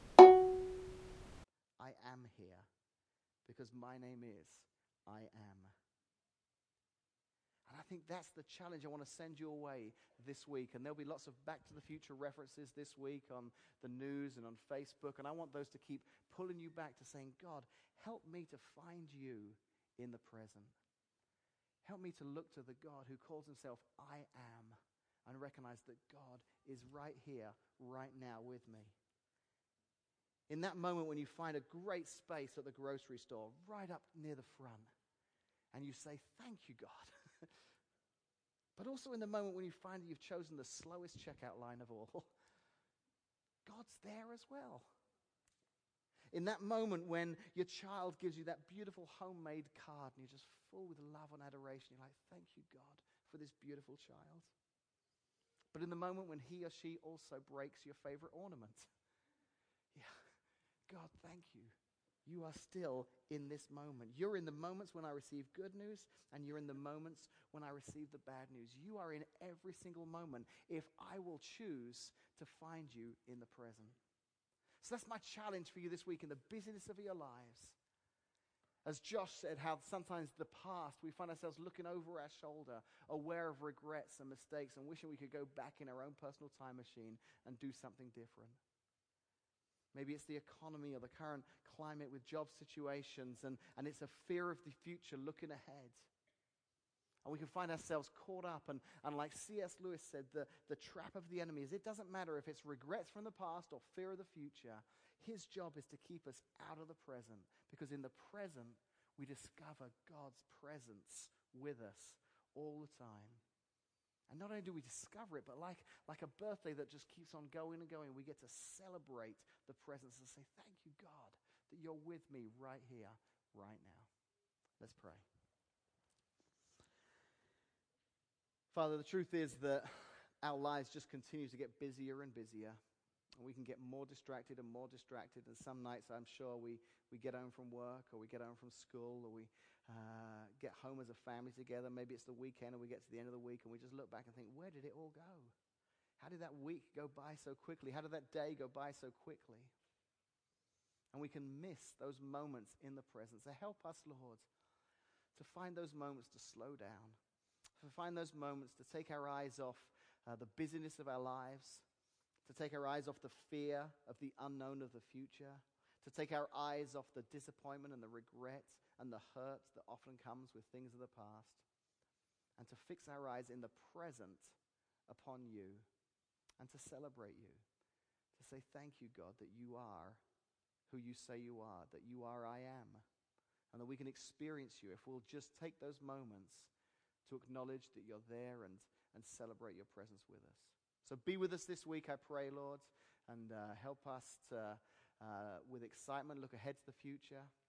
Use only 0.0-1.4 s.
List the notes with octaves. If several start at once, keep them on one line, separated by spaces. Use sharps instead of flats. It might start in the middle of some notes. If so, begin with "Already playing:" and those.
F#4